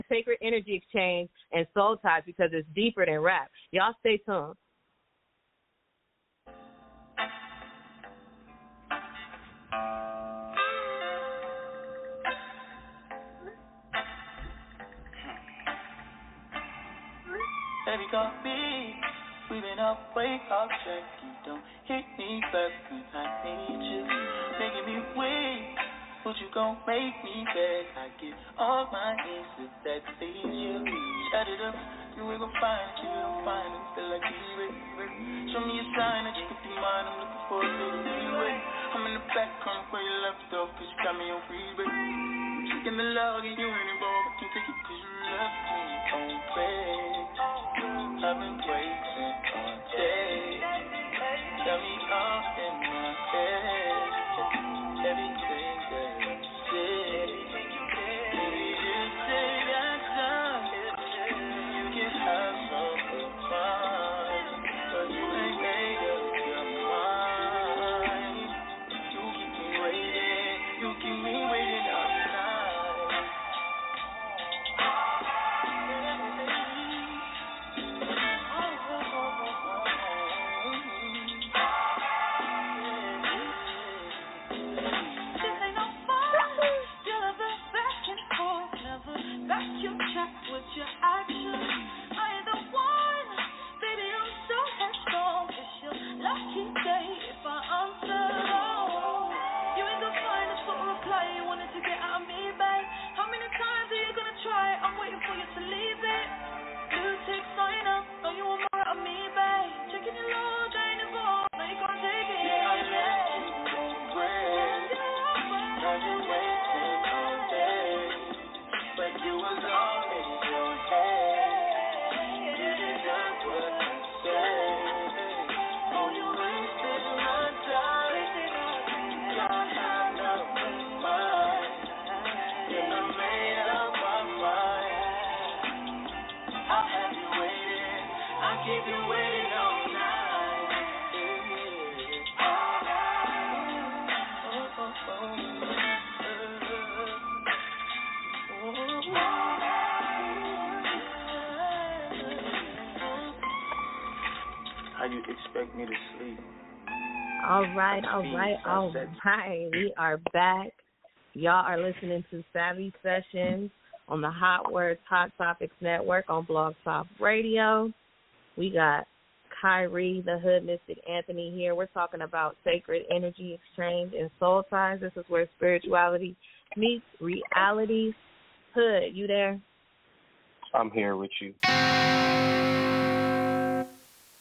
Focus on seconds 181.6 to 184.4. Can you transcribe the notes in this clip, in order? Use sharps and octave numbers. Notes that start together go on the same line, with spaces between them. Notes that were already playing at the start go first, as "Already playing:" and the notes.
C4 F#4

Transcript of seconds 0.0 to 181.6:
sacred energy exchange and soul ties because it's deeper than rap. Y'all stay tuned. Baby, call me. We've been up, wake up, check. You don't hit me back when I need you. Making me wait. Would you gon' make me beg? I get all my needs if that please you. Shut it up. You ain't gon' find it, you gon' find it. Feel like you it. Show me a sign that you could be mine. I'm looking for a little leeway. I'm in the back, come where you left off, cause you got me on freeway. Checking the log and you ain't. I can take it you left me red. I've been waiting me off in my head. Everything that lucky you expect me to sleep? All right, all right, all right. We are back. Y'all are listening to Savvy Sessions on the Hot Words, Hot Topics Network on Blog Talk Radio. We got Kyree, the Hood Mystic Anthony here. We're talking about sacred energy exchange and soul ties. This is where spirituality meets reality. Hood, you there? I'm here with you.